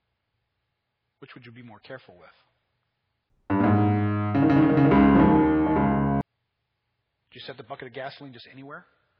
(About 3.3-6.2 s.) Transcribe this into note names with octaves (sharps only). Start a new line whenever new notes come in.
G2
A#2
G#2
C#3
D#3
C#3
D#3
C#3
D#3
C#3
D#3
C#2 C#3
F3
D#2 D#3
D#3
C#2 C#3